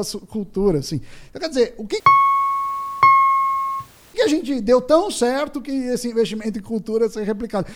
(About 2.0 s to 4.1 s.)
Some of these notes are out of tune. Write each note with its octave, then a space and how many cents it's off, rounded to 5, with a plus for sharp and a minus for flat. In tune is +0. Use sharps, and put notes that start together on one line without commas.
C#6 -15
C#6 -40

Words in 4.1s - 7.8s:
que a gente deu tão certo que esse investimento em cultura seja replicado?